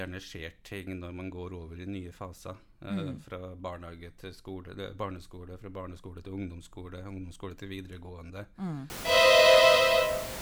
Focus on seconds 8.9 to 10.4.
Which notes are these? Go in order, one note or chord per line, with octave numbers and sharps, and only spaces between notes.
B4 C5 D#5 E5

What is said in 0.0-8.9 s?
gjerne skjer ting når man går over i nye faser. Mm. Fra barnehage til skole, barneskole, fra barneskole til ungdomsskole, ungdomsskole til videregående.